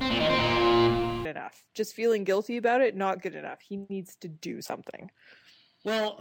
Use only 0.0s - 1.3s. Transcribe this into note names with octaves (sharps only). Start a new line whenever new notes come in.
C4
A#2
D#3
C4
A#2